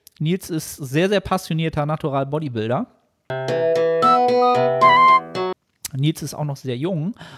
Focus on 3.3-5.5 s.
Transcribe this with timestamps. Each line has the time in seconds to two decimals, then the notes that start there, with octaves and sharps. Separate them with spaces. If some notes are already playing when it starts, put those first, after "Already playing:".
Already playing: C3
3.48 E3
3.75 E3
4.02 B3 E6
4.28 B3
4.42 D#6
4.55 C3
4.81 E2 C6
4.89 B5
4.97 C6
5.08 E2
5.35 F#3